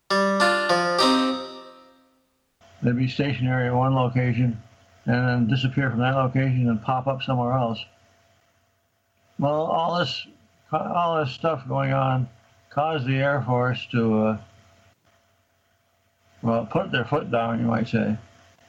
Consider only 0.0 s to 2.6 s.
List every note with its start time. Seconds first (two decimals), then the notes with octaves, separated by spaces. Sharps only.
0.11 G3
0.40 D4 F4
0.70 F3
0.99 C4 D#4 G4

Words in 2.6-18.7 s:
they'd be stationary at one location and then disappear from that location and pop up somewhere else. Well, all this all this stuff going on caused the Air Force to uh, well put their foot down, you might say,